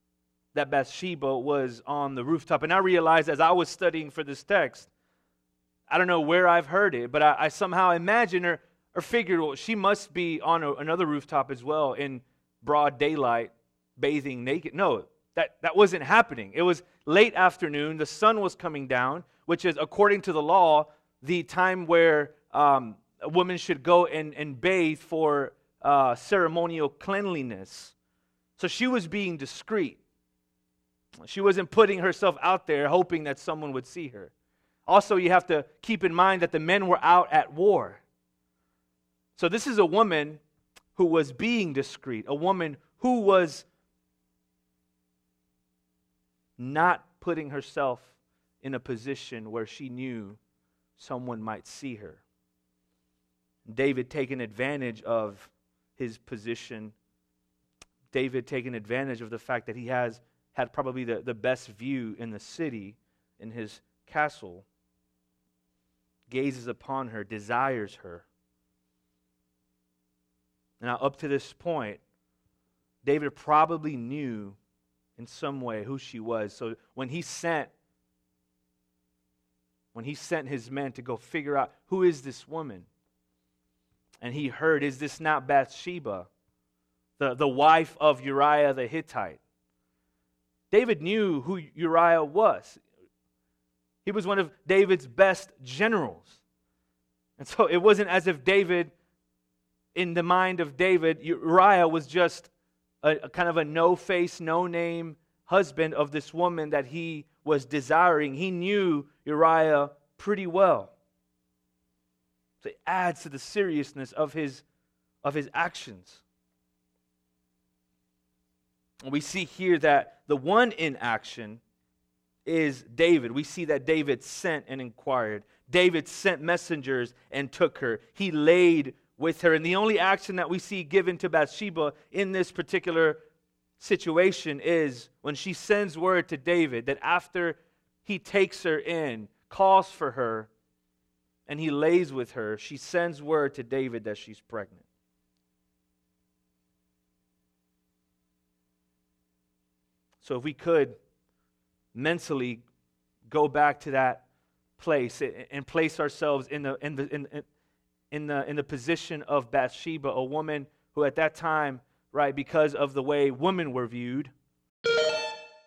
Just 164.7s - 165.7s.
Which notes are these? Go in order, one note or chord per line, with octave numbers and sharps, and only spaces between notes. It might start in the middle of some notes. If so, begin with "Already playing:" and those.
A#4
D#5
A5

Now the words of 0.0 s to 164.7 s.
that Bathsheba was on the rooftop. And I realized as I was studying for this text, I don't know where I've heard it, but I, I somehow imagine her or figured well, she must be on a, another rooftop as well in broad daylight, bathing naked. No, that, that wasn't happening. It was late afternoon. The sun was coming down, which is, according to the law, the time where um, a woman should go and, and bathe for uh, ceremonial cleanliness. So she was being discreet. She wasn't putting herself out there hoping that someone would see her. Also, you have to keep in mind that the men were out at war. So, this is a woman who was being discreet, a woman who was not putting herself in a position where she knew someone might see her. David taking advantage of his position. David taking advantage of the fact that he has had probably the, the best view in the city in his castle. Gazes upon her, desires her. Now, up to this point, David probably knew in some way who she was. So when he sent when he sent his men to go figure out who is this woman, and he heard, is this not Bathsheba, the, the wife of Uriah the Hittite? David knew who Uriah was. He was one of David's best generals. And so it wasn't as if David, in the mind of David, Uriah was just a, a kind of a no face, no name husband of this woman that he was desiring. He knew Uriah pretty well. So it adds to the seriousness of his, of his actions. We see here that the one in action is David. We see that David sent and inquired. David sent messengers and took her. He laid with her. And the only action that we see given to Bathsheba in this particular situation is when she sends word to David that after he takes her in, calls for her, and he lays with her, she sends word to David that she's pregnant. So if we could mentally go back to that place and place ourselves in the, in the, in, in the, in the position of Bathsheba, a woman who at that time, right, because of the way women were viewed,